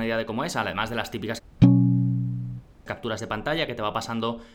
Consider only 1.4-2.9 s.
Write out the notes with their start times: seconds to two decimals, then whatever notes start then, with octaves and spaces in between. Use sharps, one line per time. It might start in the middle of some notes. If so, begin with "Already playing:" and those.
1.62 B2 F#3 C#4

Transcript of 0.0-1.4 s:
idea de cómo es, además de las típicas